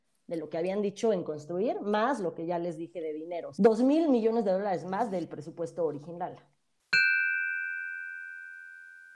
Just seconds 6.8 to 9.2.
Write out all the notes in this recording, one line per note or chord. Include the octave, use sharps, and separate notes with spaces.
F#6 G6 D7 E7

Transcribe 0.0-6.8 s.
de lo que habían dicho en construir, más lo que ya les dije de dinero. Dos mil millones de dólares más del presupuesto original.